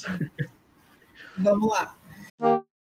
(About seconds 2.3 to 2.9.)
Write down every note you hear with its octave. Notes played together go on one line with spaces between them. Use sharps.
D#3 A#3 G4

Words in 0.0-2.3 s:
Ah, vamos lá.